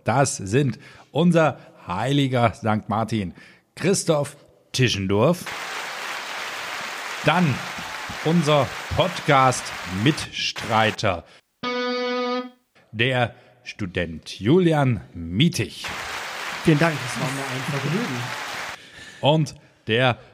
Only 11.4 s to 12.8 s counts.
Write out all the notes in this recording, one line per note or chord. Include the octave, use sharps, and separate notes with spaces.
B3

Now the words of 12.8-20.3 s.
der Student Julian Mietig vielen Dank, das war mir ein Vergnügen. und der